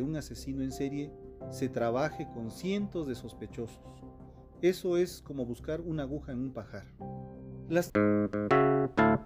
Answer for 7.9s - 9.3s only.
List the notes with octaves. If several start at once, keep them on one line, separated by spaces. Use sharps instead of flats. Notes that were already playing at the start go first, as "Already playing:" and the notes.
G#2
G#2
C#3 F#4 E5
D2 A2 E4 F5 A5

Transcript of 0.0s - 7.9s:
un asesino en serie se trabaje con cientos de sospechosos. Eso es como buscar una aguja en un pajar. Las